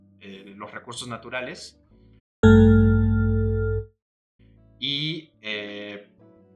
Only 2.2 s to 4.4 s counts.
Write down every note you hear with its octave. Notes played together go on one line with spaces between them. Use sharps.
A1 G2 A3 A4 F6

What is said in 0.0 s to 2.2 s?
eh, los recursos naturales